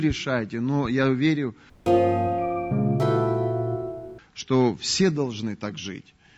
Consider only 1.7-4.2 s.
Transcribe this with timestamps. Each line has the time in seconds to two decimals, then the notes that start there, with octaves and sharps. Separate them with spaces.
1.86 G2 F3 A#3 C#4 D#6
2.38 D6
2.71 A#2 C#3 G#3 F4
3.00 E4 F#4 A4 B4 E5 G5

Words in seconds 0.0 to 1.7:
решаете, но я верю,